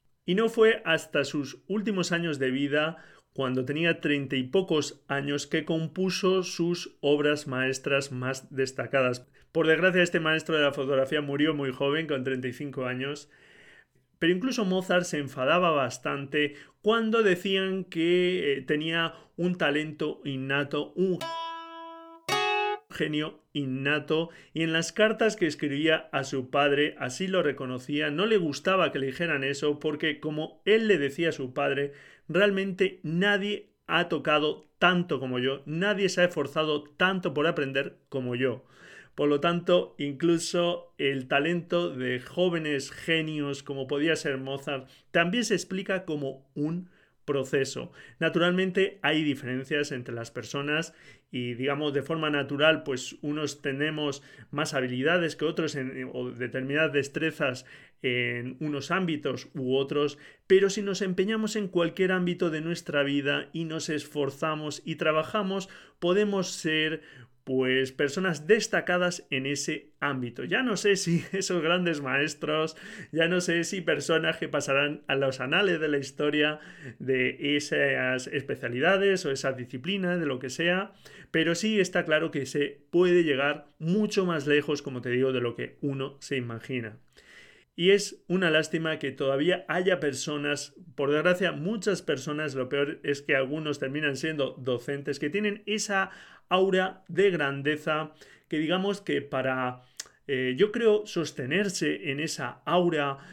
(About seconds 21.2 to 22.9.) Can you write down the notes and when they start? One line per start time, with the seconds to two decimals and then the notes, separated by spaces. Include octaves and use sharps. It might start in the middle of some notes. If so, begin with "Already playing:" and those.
21.21 E4
22.29 F#4 G#4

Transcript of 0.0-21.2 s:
Y no fue hasta sus últimos años de vida cuando tenía treinta y pocos años que compuso sus obras maestras más destacadas. Por desgracia, este maestro de la fotografía murió muy joven, con 35 años, pero incluso Mozart se enfadaba bastante cuando decían que eh, tenía un talento innato, un